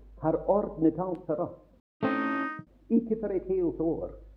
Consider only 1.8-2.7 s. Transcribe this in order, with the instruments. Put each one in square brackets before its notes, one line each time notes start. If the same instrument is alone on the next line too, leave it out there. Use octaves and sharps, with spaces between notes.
[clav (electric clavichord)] A3 C4 [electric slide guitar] C#4 E4 [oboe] D#4